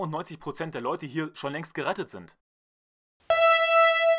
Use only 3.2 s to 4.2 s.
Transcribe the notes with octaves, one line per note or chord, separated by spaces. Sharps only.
E5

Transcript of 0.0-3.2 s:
und 90 Prozent der Leute hier schon längst gerettet sind.